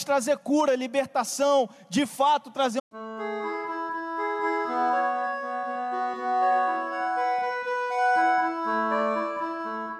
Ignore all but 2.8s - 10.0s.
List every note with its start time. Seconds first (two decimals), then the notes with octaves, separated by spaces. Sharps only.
2.93 A3
3.18 G#4
3.43 E4
3.68 E4
3.93 E4
4.18 G#4
4.43 E4
4.68 B3
4.92 C#5
5.17 C#5
5.42 B3
5.67 B3
5.92 F#4
6.17 B3
6.42 C#5
6.67 E4
6.91 F#5
7.16 B4
7.42 B4
7.66 B4
7.90 F#5
8.16 E4
8.41 E4
8.66 A3
8.91 D5
9.15 E4
9.40 E4
9.65 A3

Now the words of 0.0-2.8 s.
trazer cura, libertação, de fato trazer